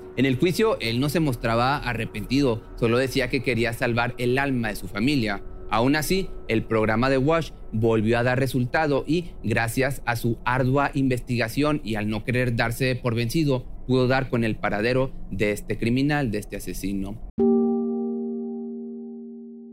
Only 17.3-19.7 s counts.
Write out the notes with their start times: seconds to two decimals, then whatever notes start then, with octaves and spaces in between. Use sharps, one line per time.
17.38 A#3 G4